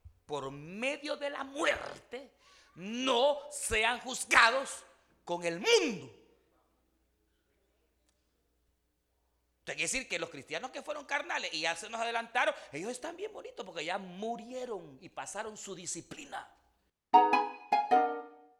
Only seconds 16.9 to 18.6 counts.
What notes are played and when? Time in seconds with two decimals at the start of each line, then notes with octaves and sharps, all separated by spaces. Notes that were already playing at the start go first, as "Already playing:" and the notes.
17.13 D#4 G#4 B4 F#5 A#5
17.33 G#5 B5
17.72 F5 G#5
17.91 D4 F4 A#4 D#5 F#5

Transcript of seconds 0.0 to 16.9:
Por medio de la muerte no sean juzgados con el mundo. Quiere decir que los cristianos que fueron carnales y ya se nos adelantaron, ellos están bien bonitos porque ya murieron y pasaron su disciplina.